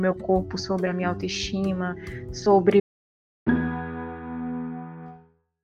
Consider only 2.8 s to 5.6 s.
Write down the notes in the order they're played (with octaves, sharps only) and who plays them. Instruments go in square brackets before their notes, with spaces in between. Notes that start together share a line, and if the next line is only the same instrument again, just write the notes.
[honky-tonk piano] E2 B3 G#6